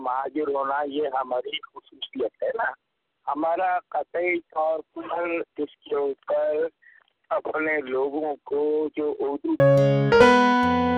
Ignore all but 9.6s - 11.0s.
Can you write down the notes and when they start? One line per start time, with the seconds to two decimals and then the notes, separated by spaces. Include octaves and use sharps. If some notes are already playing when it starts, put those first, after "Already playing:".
Already playing: C#3 C#5
9.77 G#3
10.12 A#4
10.20 B3 B4
10.63 F2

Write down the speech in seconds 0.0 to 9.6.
مہاجر ہونا، یہ ہماری خصوصیت ہے نا۔ ہمارا قطعی طور پر اس کے اوپر اپنے لوگوں کو جو اردو